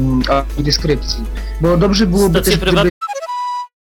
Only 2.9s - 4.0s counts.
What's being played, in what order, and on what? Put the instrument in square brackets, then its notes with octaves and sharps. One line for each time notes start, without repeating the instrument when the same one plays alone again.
[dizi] E6
G#5
C#5
E5
B5